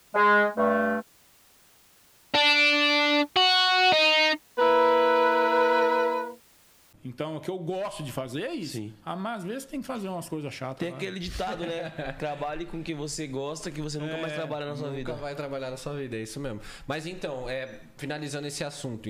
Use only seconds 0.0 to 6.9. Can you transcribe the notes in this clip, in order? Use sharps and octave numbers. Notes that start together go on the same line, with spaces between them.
G#3
G2 A3
D4
F#4
D#4
A#3 E4 B4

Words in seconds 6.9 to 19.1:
Então, o que eu gosto de fazer é isso. Sim. Ah, mas às vezes tem que fazer umas coisas chatas. Tem lá. aquele ditado, né? Trabalhe com quem você gosta, que você nunca mais trabalha na sua Nunca vida. vai trabalhar na sua vida, é isso mesmo. Mas então, é, finalizando esse assunto.